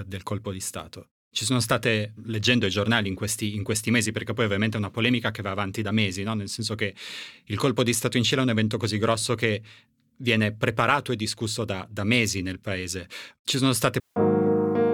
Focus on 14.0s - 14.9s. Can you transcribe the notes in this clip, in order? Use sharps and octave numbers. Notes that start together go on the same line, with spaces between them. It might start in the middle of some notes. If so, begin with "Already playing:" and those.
G#2 D#3 F#3 A#3
A#3
A#3